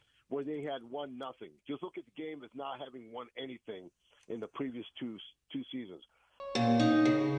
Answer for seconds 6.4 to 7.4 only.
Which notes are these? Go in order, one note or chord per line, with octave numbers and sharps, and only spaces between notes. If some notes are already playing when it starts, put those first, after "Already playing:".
Already playing: C#5
A#2
D#4
C#3